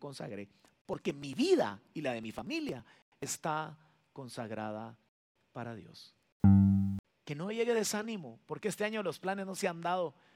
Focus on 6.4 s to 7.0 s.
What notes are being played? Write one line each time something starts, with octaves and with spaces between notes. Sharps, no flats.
G2